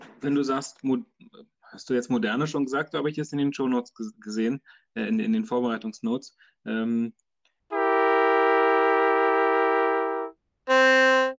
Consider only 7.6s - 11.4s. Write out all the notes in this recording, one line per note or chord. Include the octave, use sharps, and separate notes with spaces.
E4 G4 A#4
C4